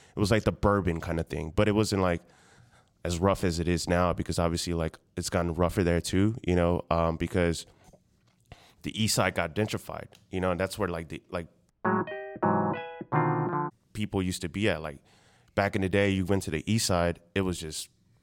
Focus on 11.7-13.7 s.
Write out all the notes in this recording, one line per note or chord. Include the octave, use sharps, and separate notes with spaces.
A2 F#3 G#3 C#4
G4 D#5
G#2 C3 E3 F#3
B4 E5 G#5
B2 D3 D#3 C4 F4
D3 F3